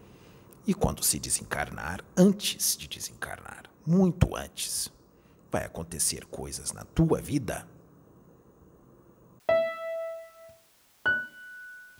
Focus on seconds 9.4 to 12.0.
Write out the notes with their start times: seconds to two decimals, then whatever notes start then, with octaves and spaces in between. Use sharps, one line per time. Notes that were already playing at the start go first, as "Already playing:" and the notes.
9.49 E5
11.06 F#6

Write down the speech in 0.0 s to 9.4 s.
E quando se desencarnar, antes de desencarnar, muito antes, vai acontecer coisas na tua vida